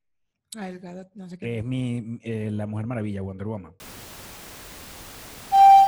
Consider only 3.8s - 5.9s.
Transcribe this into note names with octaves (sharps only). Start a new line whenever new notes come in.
G5